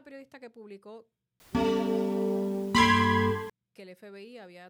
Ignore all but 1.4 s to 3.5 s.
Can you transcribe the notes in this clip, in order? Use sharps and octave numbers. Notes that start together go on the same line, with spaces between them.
G3 A3 B3 C#4
G2 A#3 G4 A4 B5 C6 G#6